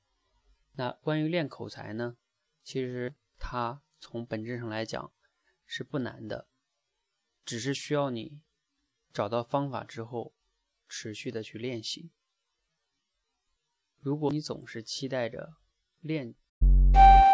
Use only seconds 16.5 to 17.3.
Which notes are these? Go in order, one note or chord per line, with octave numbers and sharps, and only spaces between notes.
F#1
G5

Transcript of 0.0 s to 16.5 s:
那关于练口才呢，其实它从本质上来讲是不难的，只是需要你找到方法之后，持续的去练习。如果你总是期待着练